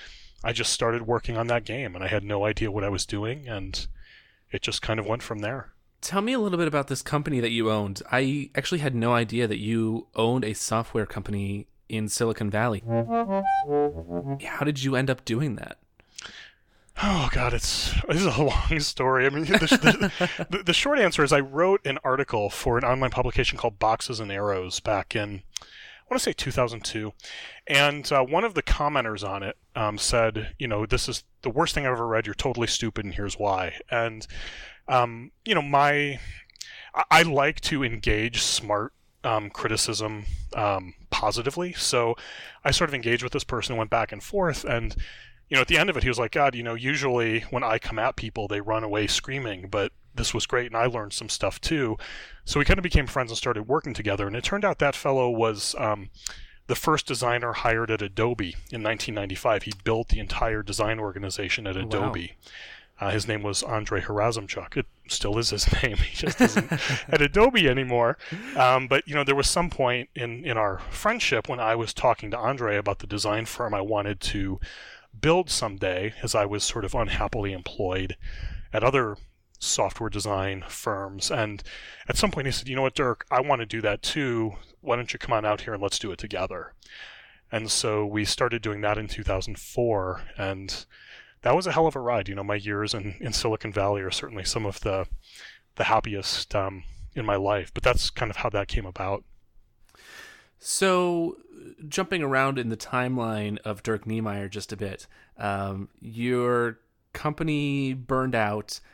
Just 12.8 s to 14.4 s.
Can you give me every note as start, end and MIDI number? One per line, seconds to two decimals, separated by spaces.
12.83 13.00 46
13.07 13.21 58
13.25 13.39 55
13.45 13.60 79
13.64 13.86 50
13.89 13.99 40
14.03 14.18 41
14.20 14.33 49